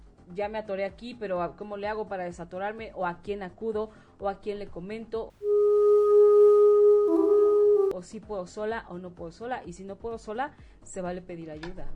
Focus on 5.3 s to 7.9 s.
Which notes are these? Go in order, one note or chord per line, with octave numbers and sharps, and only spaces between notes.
G#4
E4
G4
G#4
G4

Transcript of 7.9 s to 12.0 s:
¿O si puedo sola o no puedo sola? Y si no puedo sola, se vale pedir ayuda.